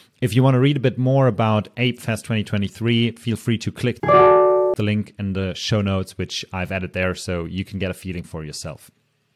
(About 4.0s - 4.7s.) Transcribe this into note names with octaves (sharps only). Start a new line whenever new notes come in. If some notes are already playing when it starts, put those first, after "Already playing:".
G#4
D5
F#4
A4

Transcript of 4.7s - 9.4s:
the link in the show notes, which I've added there so you can get a feeling for yourself.